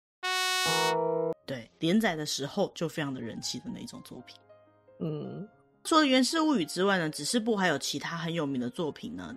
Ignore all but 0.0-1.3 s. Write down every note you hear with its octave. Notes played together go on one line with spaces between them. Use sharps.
F#4
E3 A#4